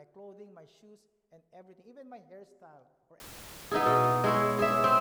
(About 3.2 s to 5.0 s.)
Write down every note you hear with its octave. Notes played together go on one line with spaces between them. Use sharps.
B3 D#4 E4 G#4
B2
G#3 E4 C#5
G#4 C#5 E5
C4